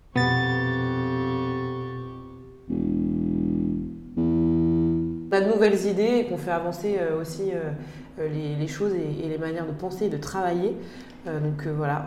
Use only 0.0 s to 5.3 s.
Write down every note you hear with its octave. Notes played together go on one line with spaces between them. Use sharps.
F2 B2 B3 G4 C#6 A6
E1
E2